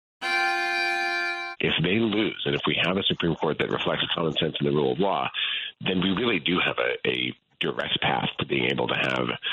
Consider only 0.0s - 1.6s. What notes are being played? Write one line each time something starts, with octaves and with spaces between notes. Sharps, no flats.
F4 G5